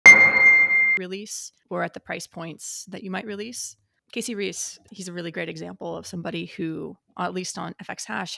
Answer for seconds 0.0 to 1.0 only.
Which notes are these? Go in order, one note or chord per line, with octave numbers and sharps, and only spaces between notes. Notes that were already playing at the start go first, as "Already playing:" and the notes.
C7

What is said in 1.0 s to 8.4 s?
release or at the price points that you might release? Casey Reas, he's a really great example of somebody who, at least on FX Hash,